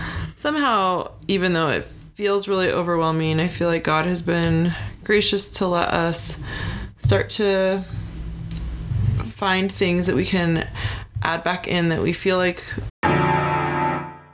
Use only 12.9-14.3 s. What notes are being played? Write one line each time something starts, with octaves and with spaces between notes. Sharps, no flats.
B1 F2 D3 F#3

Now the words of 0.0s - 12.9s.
somehow, even though it feels really overwhelming, I feel like God has been gracious to let us start to find things that we can add back in that we feel like